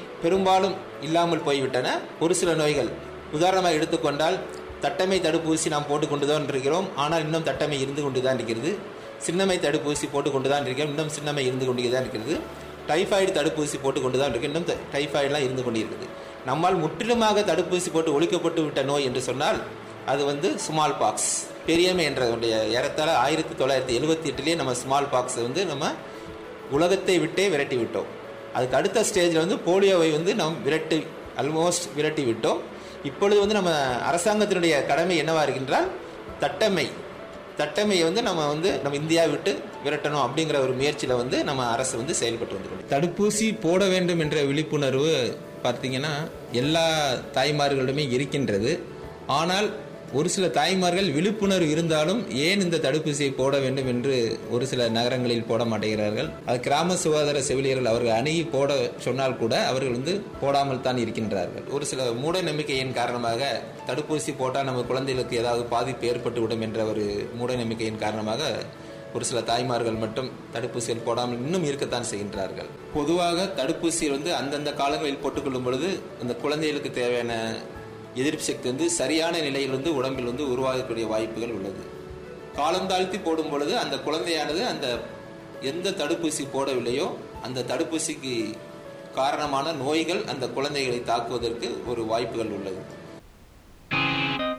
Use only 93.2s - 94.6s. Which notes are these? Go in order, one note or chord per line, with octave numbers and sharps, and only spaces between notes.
C#3 E3 C4 G#4
C4 D#5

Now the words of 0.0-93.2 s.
பெரும்பாலும் இல்லாமல் போய்விட்டன. ஒரு சில நோய்கள். உதாரணமாக எடுத்துக்கொண்டால் தட்டமை தடுப்பூசி நாம் போட்டுக்கொண்டு தான் இருக்கிறோம். ஆனால் இன்னும் தட்டமை இருந்து கொண்டு தான் இருக்கிறது. சின்னமை தடுப்பூசி போட்டுக்கொண்டு தான் இருக்கிறோம். இன்னும் சின்னமை இருந்து கொண்டு தான் இருக்கிறது. டைஃபாய்டு தடுப்பூசி போட்டுக்கொண்டு தான் இருக்கு. இன்னும் டைஃபாய்டுலாம் இருந்து கொண்டு இருக்குது நம்மால் முற்றிலுமாக தடுப்பூசி போட்டு ஒழிக்கப்பட்டு விட்ட நோய் என்று சொன்னால் அது வந்து ஸ்மால் பாக்ஸ் பெரியமை என்றதுடைய ஏறத்தாழ ஆயிரத்தி தொள்ளாயிரத்தி எழுபத்தி எட்டுலேயே நம்ம ஸ்மால் பாக்ஸை வந்து நம்ம உலகத்தை விட்டே விரட்டி விட்டோம். அதுக்கு அடுத்த ஸ்டேஜில் வந்து போலியோவை வந்து நாம் விரட்டி ஆல்மோஸ்ட் விரட்டி விட்டோம். இப்பொழுது வந்து நம்ம அரசாங்கத்தினுடைய கடமை என்னவாக இருக்கின்றால் தட்டமை. தட்டமையை வந்து நம்ம வந்து நம்ம இந்தியா விட்டு விரட்டணும் அப்படிங்கிற ஒரு முயற்சியில் வந்து நம்ம அரசு வந்து செயல்பட்டு வந்து தடுப்பூசி போட வேண்டும் என்ற விழிப்புணர்வு பார்த்தீங்கன்னா எல்லா தாய்மார்களிடமே இருக்கின்றது. ஆனால் ஒரு சில தாய்மார்கள் விழிப்புணர்வு இருந்தாலும் ஏன் இந்த தடுப்பூசியை போட வேண்டும் என்று ஒரு சில நகரங்களில் போட மாட்டேங்கிறார்கள். அது கிராம சுகாதார செவிலியர்கள் அவர்கள் அணுகி போட சொன்னால் கூட அவர்கள் வந்து போடாமல் தான் இருக்கின்றார்கள். ஒரு சில மூட நம்பிக்கையின் காரணமாக தடுப்பூசி போட்டால் நம்ம குழந்தைகளுக்கு ஏதாவது பாதிப்பு ஏற்பட்டு விடும் என்ற ஒரு மூட நம்பிக்கையின் காரணமாக ஒரு சில தாய்மார்கள் மட்டும் தடுப்பூசிகள் போடாமல் இன்னும் இருக்கத்தான் செய்கின்றார்கள். பொதுவாக தடுப்பூசி வந்து அந்தந்த காலங்களில் போட்டுக்கொள்ளும் பொழுது அந்த குழந்தைகளுக்கு தேவையான எதிர்ப்பு சக்தி வந்து சரியான நிலையில் வந்து உடம்பில் வந்து உருவாகக்கூடிய வாய்ப்புகள் உள்ளது. காலம் தாழ்த்தி போடும் பொழுது அந்த குழந்தையானது அந்த எந்த தடுப்பூசி போடவில்லையோ அந்த தடுப்பூசிக்கு காரணமான நோய்கள் அந்த குழந்தைகளை தாக்குவதற்கு ஒரு வாய்ப்புகள் உள்ளது.